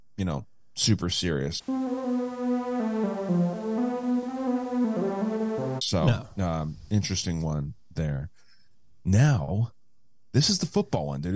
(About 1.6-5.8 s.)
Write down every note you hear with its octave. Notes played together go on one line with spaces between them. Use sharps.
C4
B3
C4
B3
A3
G3
F3
A3
B3
B3
B3
C4
B3
B3
A3
F3
G3
A3
A3
C3